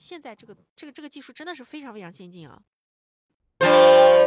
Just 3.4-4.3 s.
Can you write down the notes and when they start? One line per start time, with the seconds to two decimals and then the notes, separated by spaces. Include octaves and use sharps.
3.61 G2 F3 C5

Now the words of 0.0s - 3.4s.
现在这个这个这个技术真的是非常非常先进啊。